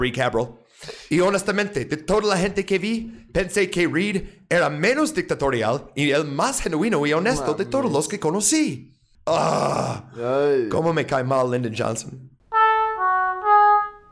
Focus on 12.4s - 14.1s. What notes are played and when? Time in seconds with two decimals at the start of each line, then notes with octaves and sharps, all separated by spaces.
12.53 A4
12.99 F#4
13.44 G#4